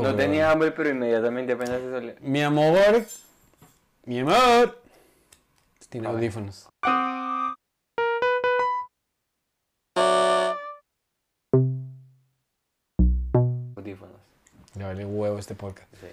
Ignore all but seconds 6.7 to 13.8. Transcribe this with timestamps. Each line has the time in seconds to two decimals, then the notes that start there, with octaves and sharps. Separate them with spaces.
6.83 C4 F#5 D6 D#6 F#6
7.98 A#4
8.22 B4
8.44 B4
8.59 B5
9.97 F#3 D5 E5
11.53 C3
12.99 B1
13.35 B2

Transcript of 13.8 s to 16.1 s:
Audífonos. Le vale huevo este podcast. Sí.